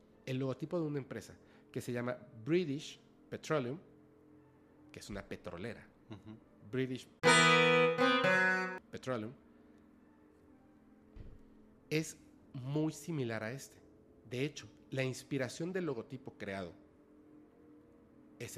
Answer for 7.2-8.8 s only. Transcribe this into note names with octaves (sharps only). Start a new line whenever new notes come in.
E3 B3 A#4
B3 C4
F#3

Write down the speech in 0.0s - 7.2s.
el logotipo de una empresa que se llama British Petroleum, que es una petrolera. British